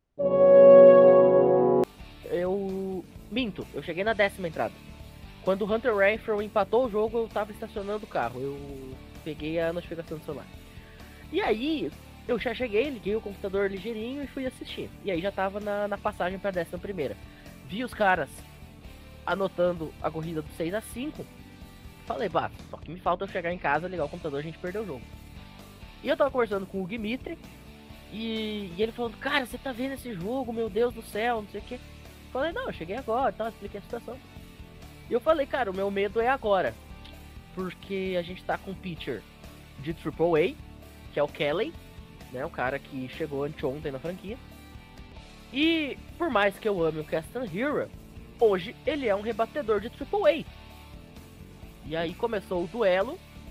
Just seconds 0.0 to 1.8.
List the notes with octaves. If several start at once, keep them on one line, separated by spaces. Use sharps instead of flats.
E2 C#3 F#3 B3 C#5